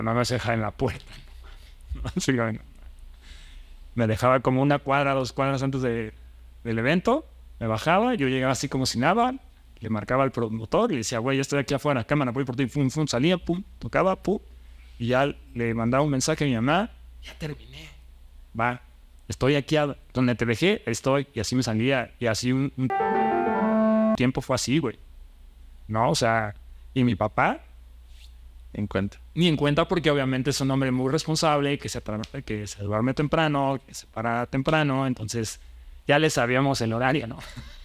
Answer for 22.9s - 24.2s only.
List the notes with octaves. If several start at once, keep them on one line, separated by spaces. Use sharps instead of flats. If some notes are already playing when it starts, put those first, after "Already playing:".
Already playing: G4
G3 A4
B3
A3 G4
B3 F4
A3 A4
G3
A3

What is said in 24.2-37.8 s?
tiempo fue así, güey, ¿no? O sea, y mi papá, en cuenta. Ni en cuenta porque obviamente es un hombre muy responsable, que se, que se duerme temprano, que se para temprano, entonces ya le sabíamos el horario, ¿no?